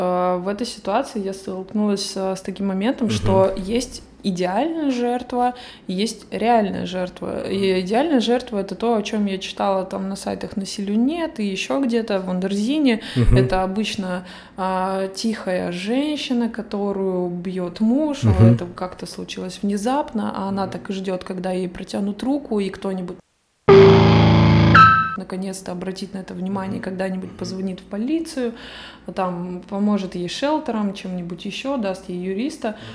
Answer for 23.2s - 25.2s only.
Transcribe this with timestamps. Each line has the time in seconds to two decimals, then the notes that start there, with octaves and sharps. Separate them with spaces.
23.69 E2 A2 G4
24.75 E6 G6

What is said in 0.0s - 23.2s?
А, В этой ситуации я столкнулась а, с таким моментом, что есть идеальная жертва, и есть реальная жертва. И идеальная жертва это то, о чем я читала там на сайтах насилию нет и еще где-то в Андерзине. Мгм. Это обычно а, тихая женщина, которую бьет муж, Мгм. это как-то случилось внезапно, а она так и ждет, когда ей протянут руку, и кто-нибудь